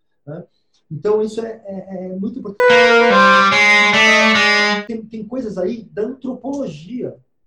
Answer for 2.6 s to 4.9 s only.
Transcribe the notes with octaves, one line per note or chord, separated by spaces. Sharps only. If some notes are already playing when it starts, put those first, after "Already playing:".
Already playing: B4
A#3
A#4
B4
G3 C5
G#3 C#5
A3 D5
D#5
D5
G#3